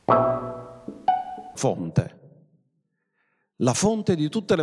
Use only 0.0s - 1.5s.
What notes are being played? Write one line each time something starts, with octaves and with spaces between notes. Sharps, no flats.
A#1 B2 E5
F#5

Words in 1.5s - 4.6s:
fonte, la fonte di tutte le